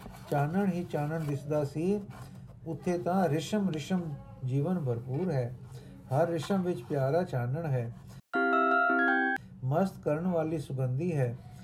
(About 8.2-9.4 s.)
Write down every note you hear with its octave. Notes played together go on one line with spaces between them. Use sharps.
C4 E4 G4 F5 F6
E5 E6
F5 F6
C4 E4 G4
G#6
G5 G6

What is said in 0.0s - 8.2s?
ਚਾਨਣ ਹੀ ਚਾਨਣ ਦਿਸਦਾ ਸੀ, ਉੱਥੇ ਤਾਂ ਰਿਸ਼ਮ ਰਿਸ਼ਮ ਜੀਵਨ ਭਰਪੂਰ ਹੈ। ਹਰ ਰਿਸ਼ਮ ਵਿੱਚ ਪਿਆਰਾ ਚਾਨਣ ਹੈ,